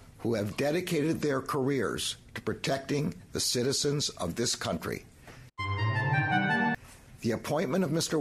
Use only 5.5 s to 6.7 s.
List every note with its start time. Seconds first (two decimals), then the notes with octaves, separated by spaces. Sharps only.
5.59 G2 C6
5.78 A2 A#5
5.90 C3 A5
6.04 D3
6.13 G5
6.18 D#3
6.31 G3 F#5
6.49 A#3 A5